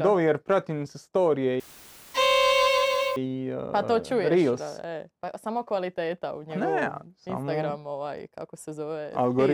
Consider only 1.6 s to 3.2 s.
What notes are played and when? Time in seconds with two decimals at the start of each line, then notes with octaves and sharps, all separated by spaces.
2.15 C5 C#5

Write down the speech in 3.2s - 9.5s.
i uh, Pa to čuješ. Reels. Da, e, pa samo kvaliteta u njegovom Ne, samo- Instagram, ovaj, kako se zove, Algoritmu.